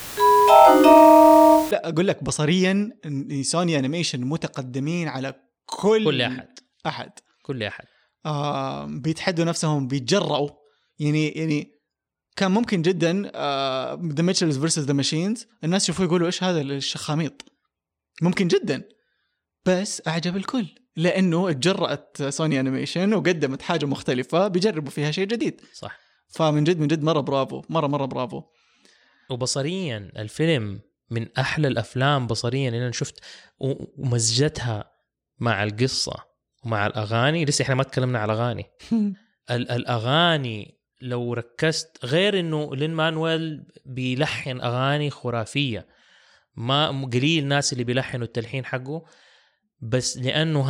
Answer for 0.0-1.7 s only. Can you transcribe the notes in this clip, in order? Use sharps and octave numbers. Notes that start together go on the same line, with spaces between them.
G#4 B5
D#5 E5 G5 A5 A#5 E6
D4 D#4 F#4 C5
D#4 D#5 E5 A#5 D6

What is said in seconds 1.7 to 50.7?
لك أقول لك بصريا سوني أنيميشن متقدمين على كل كل أحد. أحد. كل أحد. آه بيتحدوا نفسهم بيتجرأوا يعني يعني كان ممكن جدا The Mitchells vs. the Machines الناس يشوفوا يقولوا إيش هذا الشخاميط؟ ممكن جدا. بس أعجب الكل. لأنه اتجرأت سوني أنيميشن وقدمت حاجة مختلفة بيجربوا فيها شيء جديد. صح. فمن جد من جد مرة برافو. مره مرة برافو. وبصريا الفيلم من أحلى الأفلام بصريا اللي أنا شفت ومزجتها مع القصة ومع الأغاني. لسه إحنا ما تكلمنا على الأغاني. ال- الأغاني لو ركزت غير إنه لين مانويل بيلحن أغاني خرافية. ما قليل الناس اللي بيلحنوا التلحين حقه بس لأنه